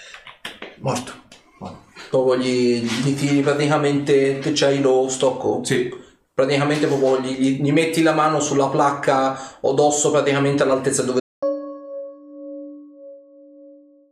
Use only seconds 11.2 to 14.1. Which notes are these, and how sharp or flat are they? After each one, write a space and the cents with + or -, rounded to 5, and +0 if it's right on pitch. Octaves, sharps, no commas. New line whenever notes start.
D4 +0 C#5 +0